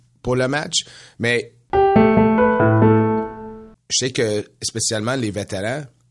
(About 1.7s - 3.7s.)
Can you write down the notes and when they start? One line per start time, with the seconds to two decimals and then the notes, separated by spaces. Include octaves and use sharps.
1.73 G4
1.96 A3
2.17 A3
2.38 B4
2.59 A2
2.82 A3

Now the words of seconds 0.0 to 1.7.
pour le match. Mais